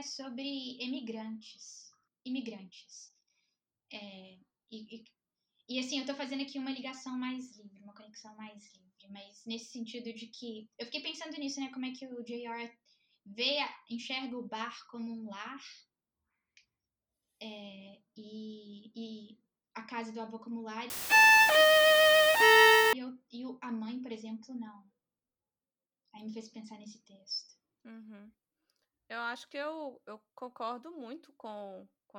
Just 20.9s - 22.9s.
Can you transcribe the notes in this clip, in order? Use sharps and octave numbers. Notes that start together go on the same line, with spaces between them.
A5
D#5
A4 A#5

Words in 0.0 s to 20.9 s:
sobre imigrantes. Imigrantes. É, e, e, e, assim, eu tô fazendo aqui uma ligação mais livre, uma conexão mais livre, mas nesse sentido de que. Eu fiquei pensando nisso, né? Como é que o J.R. vê, enxerga o bar como um lar. É, e, e a casa do avô como lar